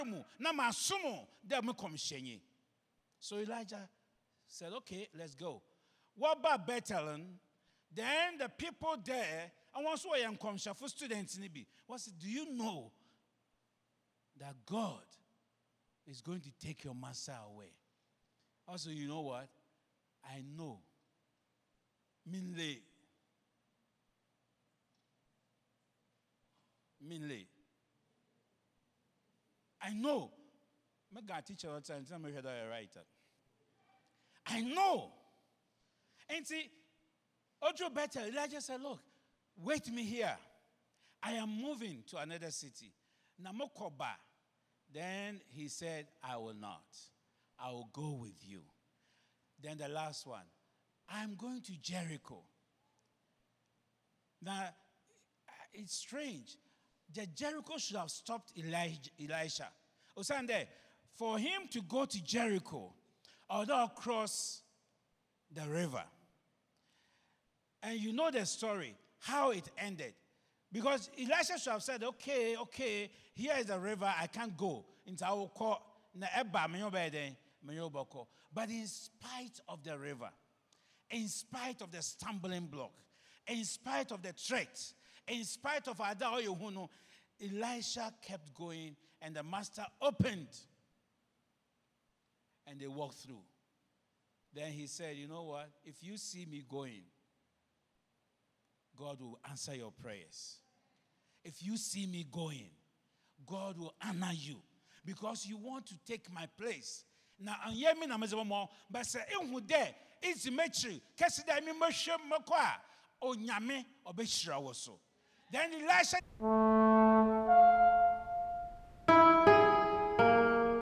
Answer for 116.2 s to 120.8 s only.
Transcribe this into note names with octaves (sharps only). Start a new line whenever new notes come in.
A3
F5
E4
G#4
A#3